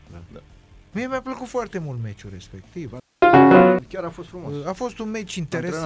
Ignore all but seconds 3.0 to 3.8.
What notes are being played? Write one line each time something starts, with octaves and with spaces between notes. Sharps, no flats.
F4
C#3 F#4
F#3 B3 F4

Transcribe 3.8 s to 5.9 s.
Chiar a fost frumos. A fost un meci interesant.